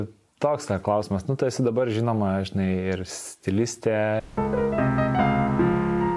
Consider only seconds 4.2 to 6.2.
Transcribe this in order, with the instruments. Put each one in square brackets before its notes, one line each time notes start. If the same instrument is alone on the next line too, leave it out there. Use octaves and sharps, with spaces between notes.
[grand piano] C#2 A4
B4
A#4
E5
C3 D#5
D#5
F#5
C#2 F5
F3
A#5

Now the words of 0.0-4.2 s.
toks na, klausimas, nu, tu esi dabar žinoma, žinai, ir stilistė,